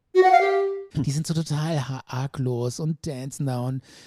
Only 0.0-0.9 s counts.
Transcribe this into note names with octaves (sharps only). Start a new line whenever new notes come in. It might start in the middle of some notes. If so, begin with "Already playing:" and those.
F#4
F#5
F5
G4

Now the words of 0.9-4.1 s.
Die sind so total arglos und dancen da und